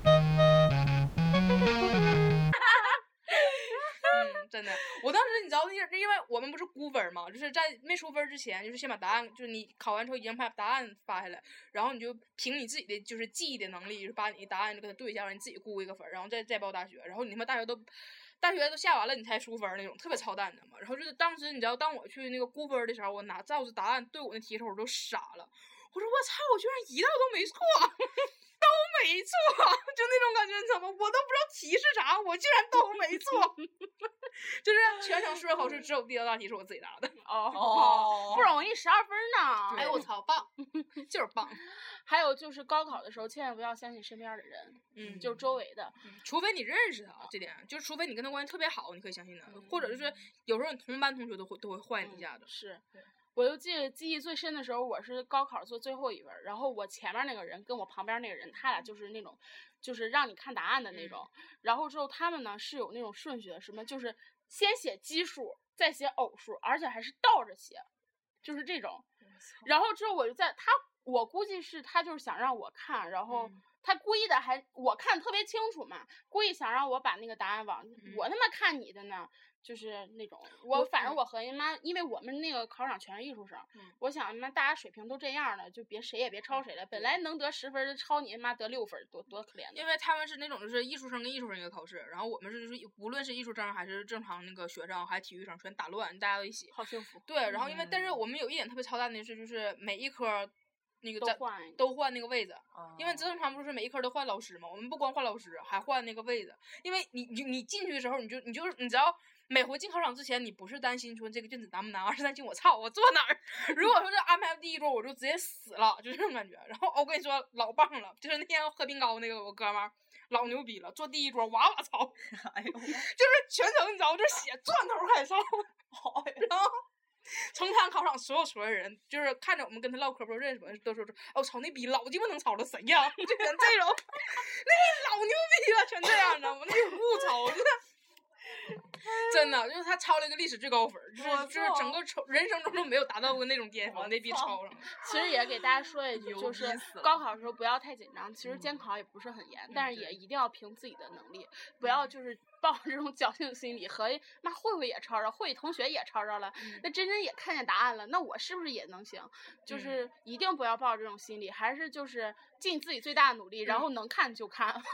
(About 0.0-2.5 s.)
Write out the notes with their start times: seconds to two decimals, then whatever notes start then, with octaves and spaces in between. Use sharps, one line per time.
0.06 D#3 D#5
0.38 D#5
0.70 C#3
0.87 C#3
1.17 E3
1.34 F#3 C#5
1.49 B4
1.62 B4
1.65 A#3 A#4
1.81 F#4
1.93 F#3 A#4
1.97 E3 G#4
2.14 D#3
2.30 D#3